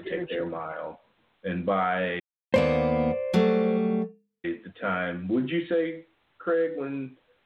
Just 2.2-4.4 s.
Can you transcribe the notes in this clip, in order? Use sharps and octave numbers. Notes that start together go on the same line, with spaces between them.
D#2 A#3 B3 C5 D5
F#3 G3 A3